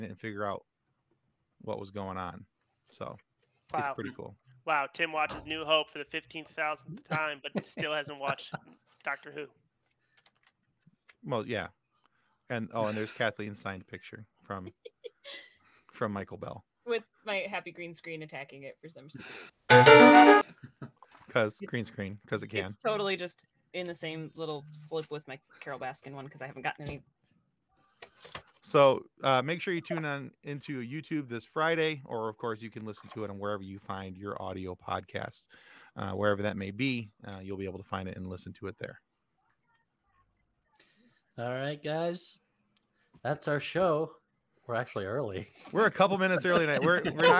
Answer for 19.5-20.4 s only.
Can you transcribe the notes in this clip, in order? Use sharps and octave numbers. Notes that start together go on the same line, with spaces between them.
B2 B4
D4 A4 A#4
B3
F#5
G#4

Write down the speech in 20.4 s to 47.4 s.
reason. because green screen because it can. It's totally just in the same little slip with my Carole Baskin one because I haven't gotten any. So uh, make sure you tune on into YouTube this Friday, or of course you can listen to it on wherever you find your audio podcasts, uh, wherever that may be. Uh, you'll be able to find it and listen to it there. All right, guys. That's our show. We're actually early. We're a couple minutes early tonight. We're we're And not.